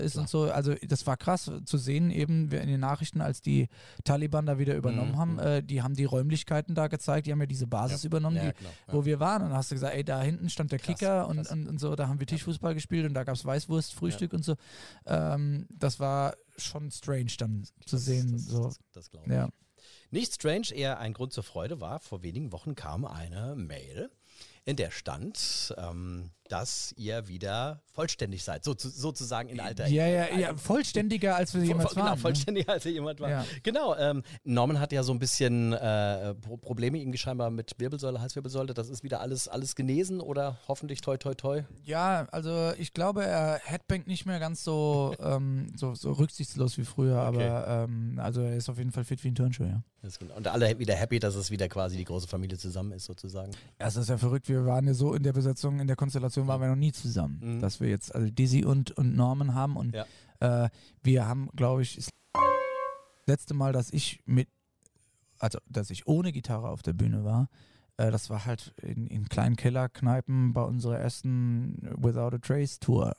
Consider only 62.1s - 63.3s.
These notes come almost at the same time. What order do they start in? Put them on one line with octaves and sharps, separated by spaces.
C6 C#6 C#5 C5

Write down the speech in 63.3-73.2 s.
letzte Mal, dass ich mit, also dass ich ohne Gitarre auf der Bühne war, äh, das war halt in, in kleinen Kellerkneipen bei unserer ersten Without a Trace Tour.